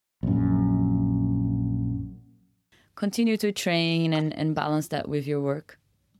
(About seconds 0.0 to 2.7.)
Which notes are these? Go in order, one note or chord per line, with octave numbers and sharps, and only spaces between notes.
A#1 F#2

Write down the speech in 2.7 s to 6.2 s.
continue to train and, and balance that with your work?